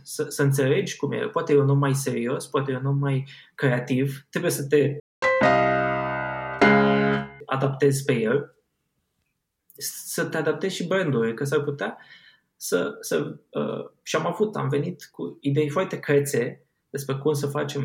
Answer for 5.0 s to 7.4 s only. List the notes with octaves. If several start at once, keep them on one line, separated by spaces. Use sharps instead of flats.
C5 B6
C2 D#5 F5
C#2 C#3 G#3 F#6 C7